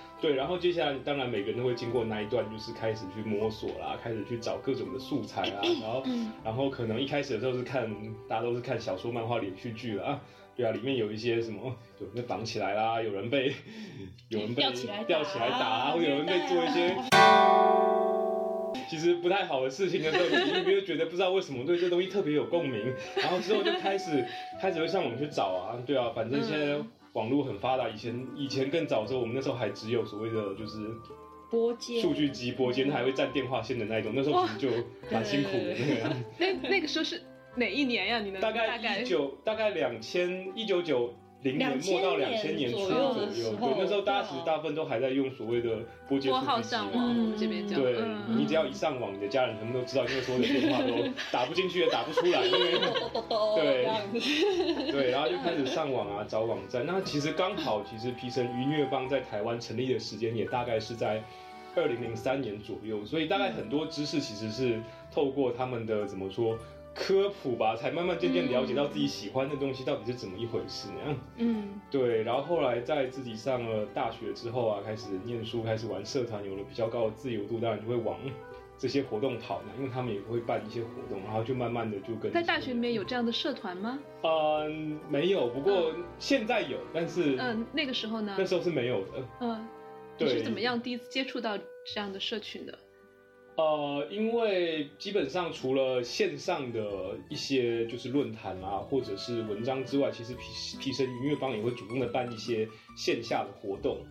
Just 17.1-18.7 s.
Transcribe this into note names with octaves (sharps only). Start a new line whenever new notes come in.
G3 A3 F#4 G4